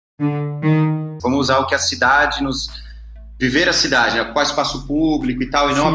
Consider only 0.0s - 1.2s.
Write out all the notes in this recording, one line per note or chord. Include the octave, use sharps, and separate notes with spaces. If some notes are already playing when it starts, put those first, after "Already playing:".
D3
D#3